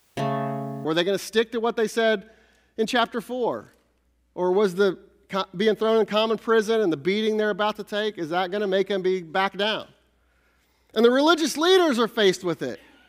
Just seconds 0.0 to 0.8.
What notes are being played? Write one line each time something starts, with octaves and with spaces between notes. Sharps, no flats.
C#3 A3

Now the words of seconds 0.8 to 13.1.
Were they going to stick to what they said in chapter 4? Or was the being thrown in common prison and the beating they're about to take, is that going to make them be back down? And the religious leaders are faced with it